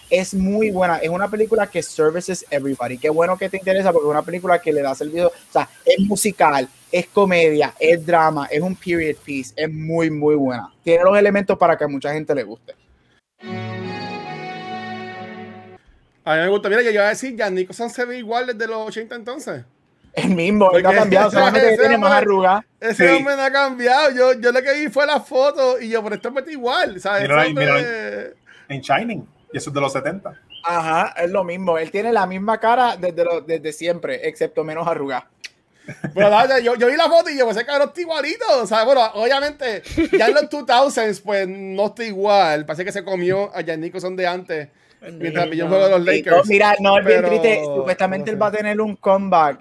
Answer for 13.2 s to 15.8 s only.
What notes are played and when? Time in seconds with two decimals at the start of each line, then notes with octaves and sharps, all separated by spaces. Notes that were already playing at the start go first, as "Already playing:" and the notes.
13.42 A2 F#3 A3 F#4
13.83 E2 C3 D#3 G#4
14.24 C3 E3 A3 F#4
14.66 A2 F#3 A3
15.09 G#2 F#3 A3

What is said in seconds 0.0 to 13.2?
es muy buena. Es una película que services everybody. Qué bueno que te interesa porque es una película que le da servicio. O sea, es musical, es comedia, es drama, es un period piece. Es muy, muy buena. Tiene los elementos para que a mucha gente le guste.